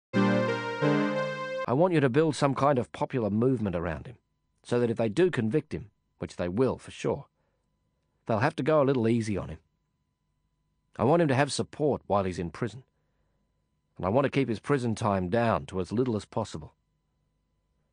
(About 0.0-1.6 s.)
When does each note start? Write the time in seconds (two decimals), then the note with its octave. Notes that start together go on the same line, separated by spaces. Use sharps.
0.13 A#2 G3 D4 C5
0.48 A#4
0.81 D3 G#3 D4 C5
1.15 C5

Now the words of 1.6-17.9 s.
I want you to build some kind of popular movement around him, so that if they do convict him, which they will for sure, they'll have to go a little easy on him. I want him to have support while he's in prison. And I want to keep his prison time down to as little as possible.